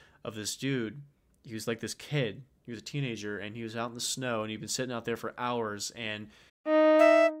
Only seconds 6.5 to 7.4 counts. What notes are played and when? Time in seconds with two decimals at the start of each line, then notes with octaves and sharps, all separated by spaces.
6.68 D#4
6.99 E5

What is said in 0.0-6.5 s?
of this dude. He was like this kid. He was a teenager, and he was out in the snow, and he'd been sitting out there for hours, and